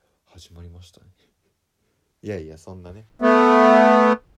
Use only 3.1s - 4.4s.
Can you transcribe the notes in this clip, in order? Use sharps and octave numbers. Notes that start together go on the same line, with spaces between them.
A3 B3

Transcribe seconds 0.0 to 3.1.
始まりましたね。いやいやそんなね。